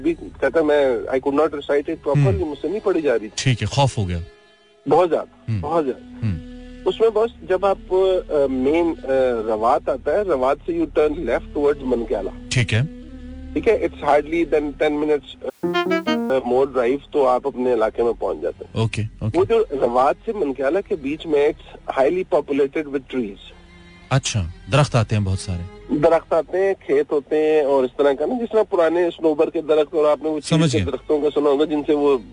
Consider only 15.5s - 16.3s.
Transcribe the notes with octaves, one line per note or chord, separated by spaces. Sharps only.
F3
F4
F#3
E4
A#3 D#4